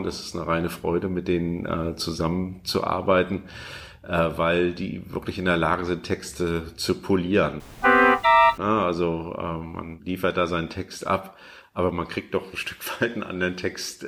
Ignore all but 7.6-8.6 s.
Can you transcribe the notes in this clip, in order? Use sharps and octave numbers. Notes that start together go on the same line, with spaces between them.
B3 C4 G4 B4
E5 A#5 D6 E6